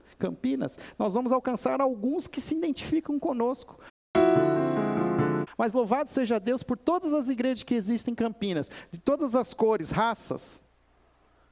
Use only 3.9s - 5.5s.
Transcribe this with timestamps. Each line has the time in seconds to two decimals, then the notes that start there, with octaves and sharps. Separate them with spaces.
4.15 F3 E4 F#4
4.36 D3
4.56 C4
4.76 G#3
4.97 F3
5.18 D3